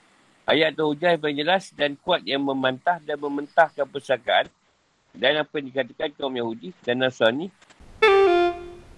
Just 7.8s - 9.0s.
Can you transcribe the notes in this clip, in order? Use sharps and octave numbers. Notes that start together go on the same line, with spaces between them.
A4
G4
F4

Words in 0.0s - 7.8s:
Ayat atau hujah yang jelas dan kuat yang memantah dan mementahkan persakaan dan apa yang dikatakan kaum Yahudi dan Nasrani